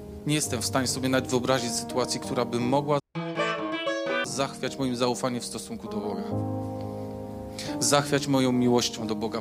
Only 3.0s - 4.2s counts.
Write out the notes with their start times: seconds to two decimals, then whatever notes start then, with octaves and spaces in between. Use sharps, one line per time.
3.15 E3
3.35 E3 A3 D5
3.58 G#2
3.72 E4
3.86 C#5
4.06 B3 G4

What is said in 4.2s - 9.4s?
zachwiać moim zaufaniem w stosunku do Boga. Zachwiać moją miłością do Boga,